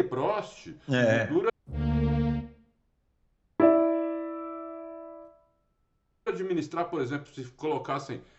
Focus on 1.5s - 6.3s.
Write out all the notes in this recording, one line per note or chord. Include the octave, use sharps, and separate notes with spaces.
D2 A#3
E4 D5 E5